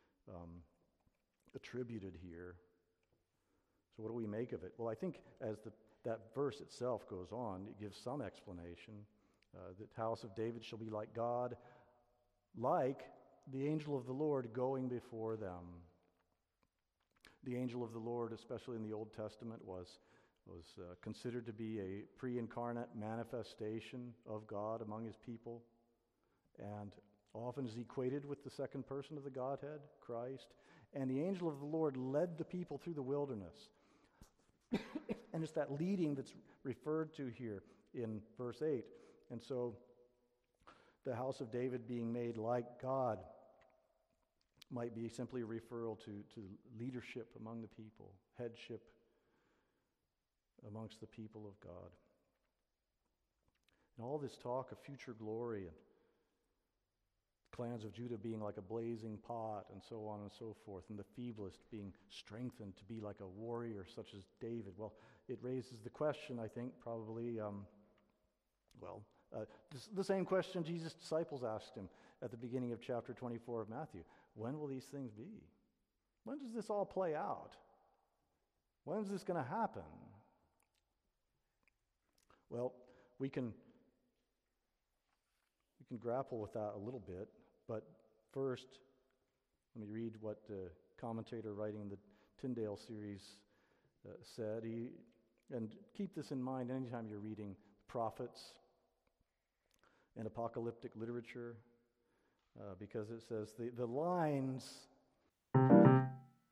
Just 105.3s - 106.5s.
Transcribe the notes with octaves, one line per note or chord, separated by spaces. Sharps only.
C3
E3 G3 A#3 D4
C3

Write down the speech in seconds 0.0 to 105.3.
um, attributed here. So, what do we make of it? Well, I think as the, that verse itself goes on, it gives some explanation. Uh, the house of David shall be like God, like the angel of the Lord going before them. The angel of the Lord, especially in the Old Testament, was, was uh, considered to be a pre incarnate manifestation of God among his people, and often is equated with the second person of the Godhead, Christ. And the angel of the Lord led the people through the wilderness. and it's that leading that's referred to here in verse 8. And so the house of David being made like God might be simply a referral to, to leadership among the people, headship amongst the people of God. And all this talk of future glory and clans of Judah being like a blazing pot, and so on and so forth, and the feeblest being strengthened to be like a warrior such as David. Well, it raises the question, I think, probably, um, well, uh, this, the same question Jesus' disciples asked him at the beginning of chapter 24 of Matthew When will these things be? When does this all play out? When is this going to happen? Well, we can, we can grapple with that a little bit, but first, let me read what the commentator writing the Tyndale series uh, said. He, and keep this in mind anytime you're reading prophets and apocalyptic literature uh, because it says the, the lines